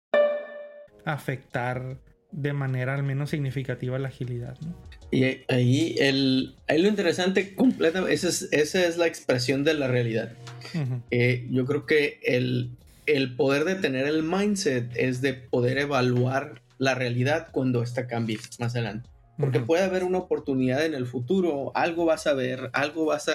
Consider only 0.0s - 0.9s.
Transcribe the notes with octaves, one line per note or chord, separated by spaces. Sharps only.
D5